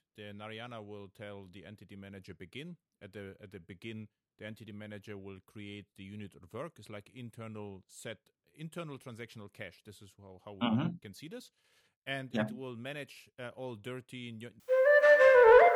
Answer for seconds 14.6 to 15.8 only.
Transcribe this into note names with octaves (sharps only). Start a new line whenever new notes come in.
C5
D5
D5
C5
B4
A4
B4
F5